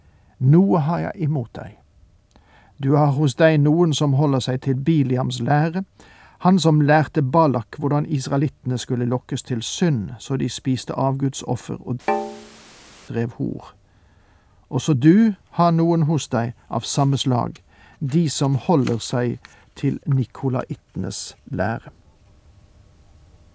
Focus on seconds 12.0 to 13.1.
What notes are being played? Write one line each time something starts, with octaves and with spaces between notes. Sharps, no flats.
A3 F4 G#4 D5 G5 A5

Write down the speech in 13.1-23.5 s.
drev hor. Også du har noen hos deg av samme slag, de som holder seg til nikolaittenes lære.